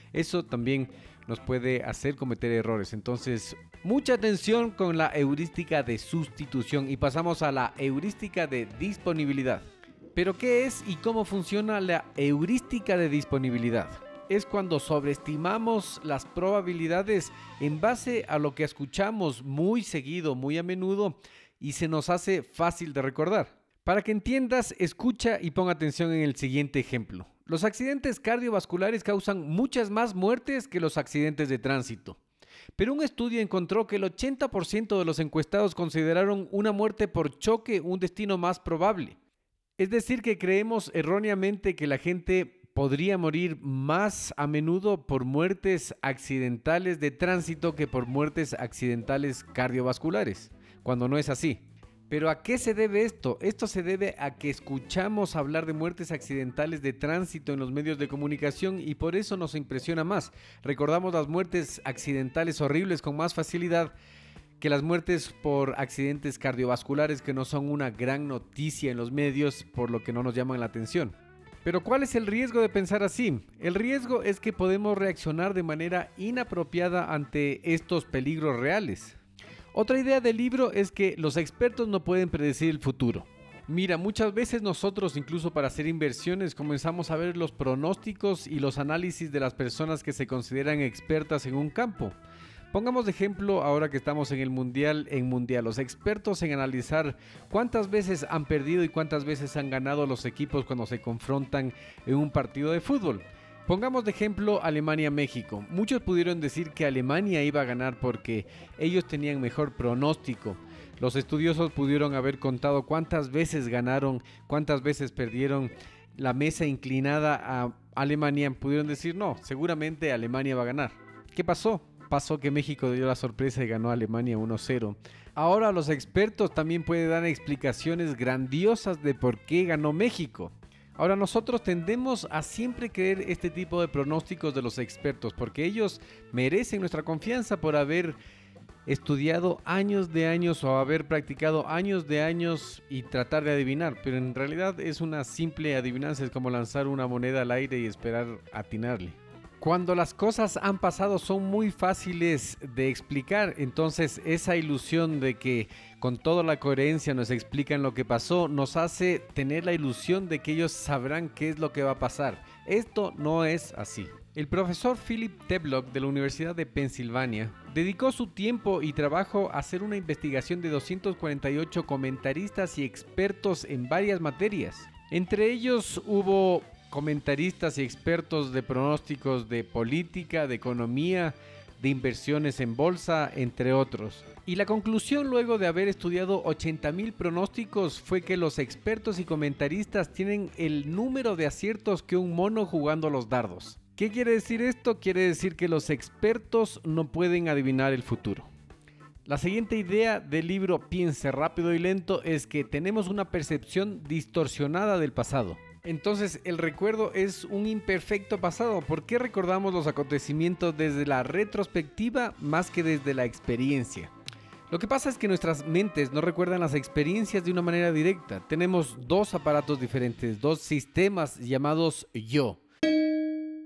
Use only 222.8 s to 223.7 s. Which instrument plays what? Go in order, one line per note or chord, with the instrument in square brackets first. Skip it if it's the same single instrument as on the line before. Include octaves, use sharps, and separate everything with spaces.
[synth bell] D#4 D#5